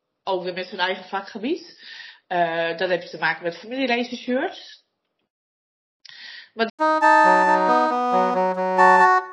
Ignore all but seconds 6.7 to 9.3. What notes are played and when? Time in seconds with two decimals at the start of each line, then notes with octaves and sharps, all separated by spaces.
6.80 D#4
7.02 D#4 A5
7.24 F#3
7.46 D#4
7.68 B3
7.90 B3
8.12 F#3
8.34 F#3
8.56 F#3
8.78 F#4 A5
9.00 F#4